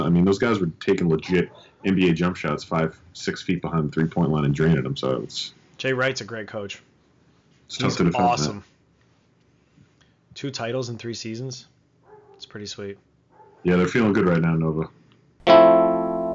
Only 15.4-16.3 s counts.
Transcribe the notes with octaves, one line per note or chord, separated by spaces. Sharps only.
F3 A3 C4 E4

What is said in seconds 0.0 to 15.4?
I mean, those guys were taking legit NBA jump shots five, six feet behind the three point line and draining them. So it's, Jay Wright's a great coach. it's tough He's to defend. awesome. Two titles in three seasons. It's pretty sweet. Yeah, they're feeling good right now, Nova.